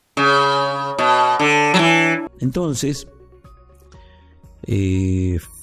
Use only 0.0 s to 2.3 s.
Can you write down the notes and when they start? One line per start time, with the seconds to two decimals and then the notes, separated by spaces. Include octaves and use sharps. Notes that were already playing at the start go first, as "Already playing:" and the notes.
0.17 C#3
0.99 B2
1.39 D3
1.74 F#3
1.79 E3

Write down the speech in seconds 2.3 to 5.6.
Entonces, eh,